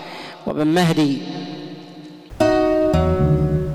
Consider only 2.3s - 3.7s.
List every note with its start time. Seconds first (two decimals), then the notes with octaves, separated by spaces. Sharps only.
2.40 D#4 F#4 D#5
2.93 E2 F#3
3.19 D2 D#3